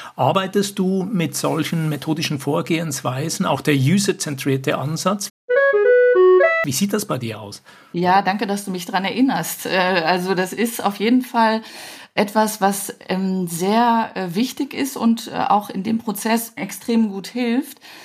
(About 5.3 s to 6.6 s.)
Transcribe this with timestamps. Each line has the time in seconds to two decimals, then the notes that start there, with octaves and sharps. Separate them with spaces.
5.50 B4
5.56 C#5
5.73 G#4
5.85 B4
6.15 F#4
6.40 C#5
6.43 E5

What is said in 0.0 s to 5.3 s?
Arbeitest du mit solchen methodischen Vorgehensweisen, auch der user-zentrierte Ansatz?